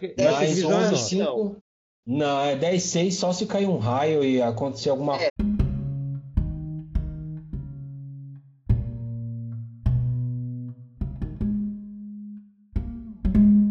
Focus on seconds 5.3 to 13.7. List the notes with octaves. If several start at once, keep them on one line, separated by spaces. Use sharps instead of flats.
G#3
C#3
D#3
D#3
C#3
A#2
B2
C#3
D#3
G#3
A#3
E3
F#3
G#3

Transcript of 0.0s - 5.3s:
divisão é nossa. 11-5. Não, é 10-6 só se cair um raio e acontecer alguma É.